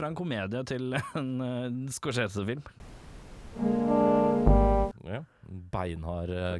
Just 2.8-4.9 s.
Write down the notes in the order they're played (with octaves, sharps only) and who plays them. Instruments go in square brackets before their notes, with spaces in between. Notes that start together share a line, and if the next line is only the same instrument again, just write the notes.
[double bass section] D3 G#3 A#3
[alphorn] D4
[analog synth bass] G#1 [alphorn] G3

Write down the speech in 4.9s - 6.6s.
Ja. Beinhard uh,